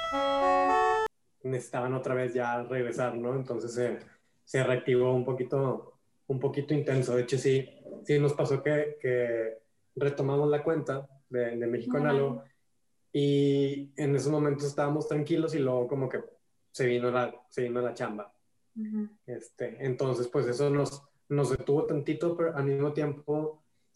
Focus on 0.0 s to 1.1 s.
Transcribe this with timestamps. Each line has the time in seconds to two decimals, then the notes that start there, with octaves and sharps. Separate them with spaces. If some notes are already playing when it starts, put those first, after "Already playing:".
Already playing: E5
0.13 C#4
0.41 F#4
0.68 A4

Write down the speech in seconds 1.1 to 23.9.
necesitaban otra vez ya regresar, ¿no? Entonces se, se reactivó un poquito, un poquito intenso. De hecho, sí, sí nos pasó que, que retomamos la cuenta de, de México Análogo y en esos momentos estábamos tranquilos y luego como que se vino la, se vino la chamba. este, entonces, pues eso nos, nos detuvo tantito, pero al mismo tiempo